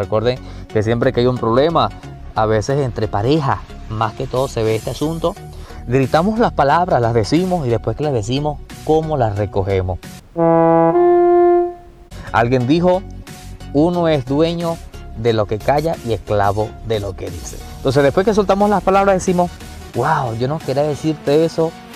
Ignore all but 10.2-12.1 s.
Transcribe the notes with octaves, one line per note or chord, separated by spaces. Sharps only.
E3
F4